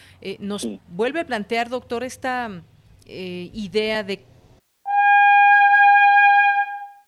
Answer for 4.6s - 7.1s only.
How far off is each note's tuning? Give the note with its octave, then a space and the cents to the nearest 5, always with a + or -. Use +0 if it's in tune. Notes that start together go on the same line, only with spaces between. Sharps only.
G#5 -40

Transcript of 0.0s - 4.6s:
Eh, ¿Nos vuelve a plantear, doctor, esta eh, idea de,